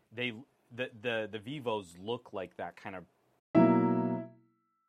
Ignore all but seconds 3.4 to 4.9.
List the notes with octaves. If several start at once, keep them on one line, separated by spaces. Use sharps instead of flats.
B2 F#3 A#3 E4 E5